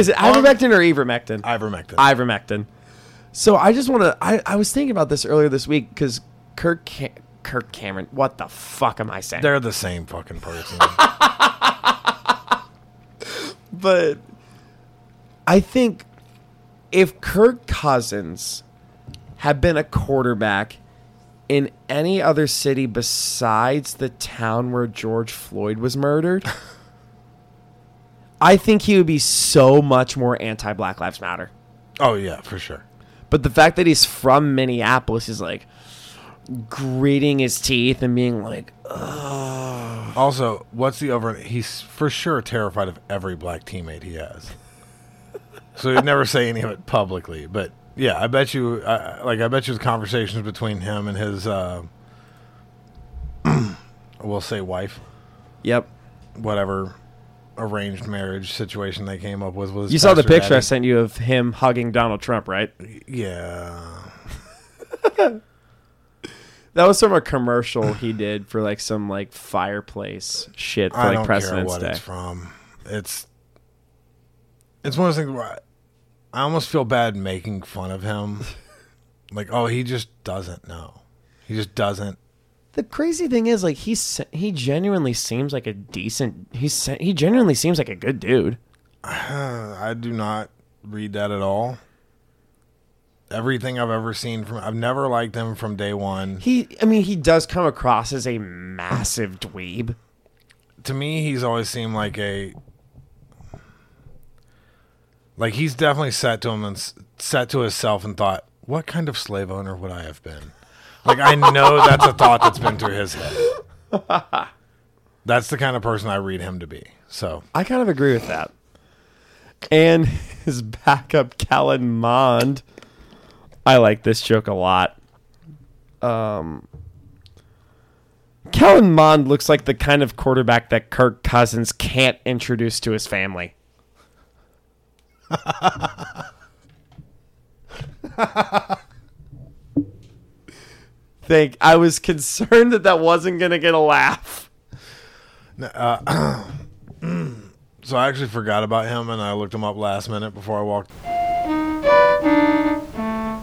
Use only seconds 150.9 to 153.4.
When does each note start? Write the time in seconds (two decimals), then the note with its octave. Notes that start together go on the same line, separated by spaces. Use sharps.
151.05 F5
151.47 D#4
151.84 B4 D5
152.22 D4 D#4
152.95 A3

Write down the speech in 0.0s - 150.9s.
Is it ivermectin or ivermectin? Ivermectin. Ivermectin. So I just want to. I, I was thinking about this earlier this week because Kirk Ca- Kirk Cameron. What the fuck am I saying? They're the same fucking person. but I think if Kirk Cousins had been a quarterback in any other city besides the town where George Floyd was murdered, I think he would be so much more anti Black Lives Matter. oh yeah, for sure. But the fact that he's from Minneapolis is like gritting his teeth and being like, "Ugh." Also, what's the over? He's for sure terrified of every black teammate he has. So he'd never say any of it publicly, but yeah, I bet you, I, like, I bet you, the conversations between him and his, uh, we'll say, wife, Yep. whatever arranged marriage situation they came up with was. You saw the picture I sent you of him hugging Donald Trump, right? Yeah, That was from a commercial he did for like some like fireplace shit for I like President's Day. it's from. It's it's one of those things where I, I almost feel bad making fun of him. like, oh, he just doesn't know. He just doesn't. The crazy thing is, like, he's he genuinely seems like a decent. He's he genuinely seems like a good dude. I do not read that at all. Everything I've ever seen from, I've never liked him from day one. He, I mean, he does come across as a massive dweeb. to me, he's always seemed like a like he's definitely sat to him and sat to himself and thought, "What kind of slave owner would I have been?" Like I know that's a thought that's been through his head. That's the kind of person I read him to be. So I kind of agree with that. And his backup, Kellen Mond. I like this joke a lot. Um, Kellen Mond looks like the kind of quarterback that Kirk Cousins can't introduce to his family. Think I was concerned that that wasn't gonna get a laugh. so I actually forgot about him, and I looked him up last minute before I walked